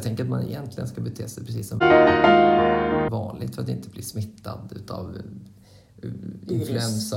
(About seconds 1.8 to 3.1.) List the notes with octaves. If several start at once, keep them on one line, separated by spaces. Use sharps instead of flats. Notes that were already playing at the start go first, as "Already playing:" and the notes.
Already playing: D#2 D#3 F4 F#4 F5 F#5
D#2 D#4 D#5
D#4 D#5
G#3 F4 F5
D#2
D#3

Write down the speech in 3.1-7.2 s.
vanligt för att inte bli smittad utav eh, influensa